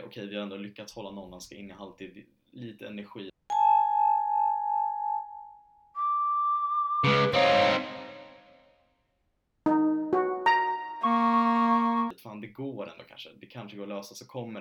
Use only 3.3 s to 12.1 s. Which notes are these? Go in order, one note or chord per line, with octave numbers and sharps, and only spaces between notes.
G#5 A5
D6
C#3 G#3 B4
C4 D#4 C#5 F5
D#4
F#4
A#5
A#3 C#6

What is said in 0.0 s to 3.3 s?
okej vi har ändå lyckats hålla nollan, ska in i halvtid, lite energi,